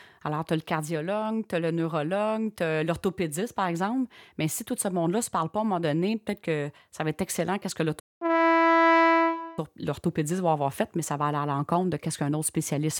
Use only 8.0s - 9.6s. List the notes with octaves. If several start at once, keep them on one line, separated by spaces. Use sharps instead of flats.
E4